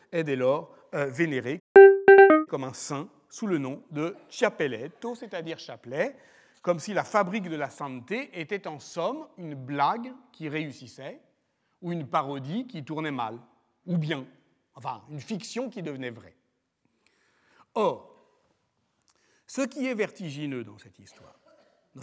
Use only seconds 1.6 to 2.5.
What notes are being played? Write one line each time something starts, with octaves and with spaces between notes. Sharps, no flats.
G4
G4
G4
D#4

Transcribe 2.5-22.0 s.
comme un saint sous le nom de Ciappelletto, c'est-à-dire chapelet, comme si la fabrique de la sainteté était en somme une blague qui réussissait ou une parodie qui tournait mal, ou bien, enfin, une fiction qui devenait vraie. Or, ce qui est vertigineux dans cette histoire, dans